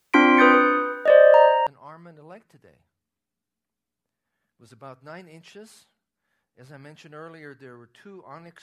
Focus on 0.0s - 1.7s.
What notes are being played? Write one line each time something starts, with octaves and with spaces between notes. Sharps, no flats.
C4 D4 F4 C6 B6 D7
B4 D#6 G6 A6 C#7
B4
C5 D5 D#5
A#5